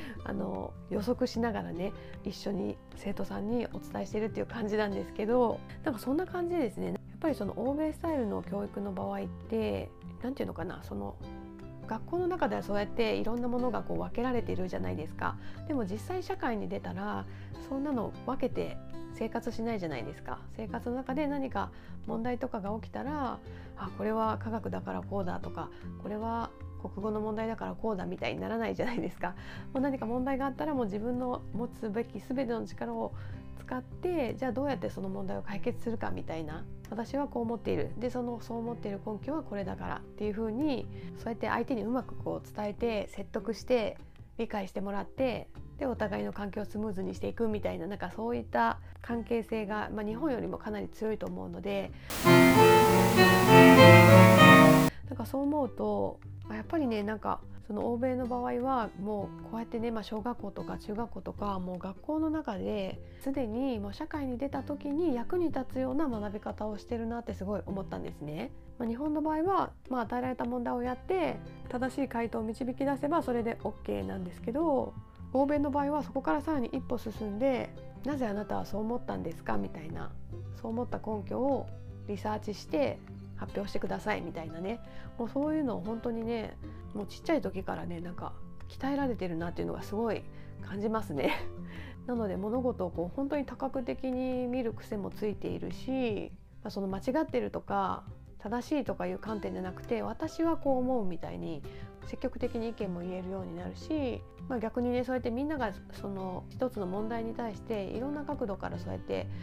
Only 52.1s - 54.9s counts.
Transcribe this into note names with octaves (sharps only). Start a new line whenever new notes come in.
C3 F3 F4
A#2 F3 A4
A#2 F#3
A#2 F#3 F#4
C3 F3 A4
A2 F3 C5
A2 F#3 C#5
C3 D#3 F#3 D#5